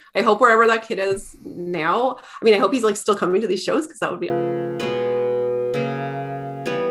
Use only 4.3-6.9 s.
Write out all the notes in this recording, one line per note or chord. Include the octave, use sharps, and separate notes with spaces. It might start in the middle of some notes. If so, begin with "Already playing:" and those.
Already playing: C#3 F3 A3 B4
B2 G#3 B3 B4 C#5
C#3 F#3 A#3
E3 G3 B3 B4 C#5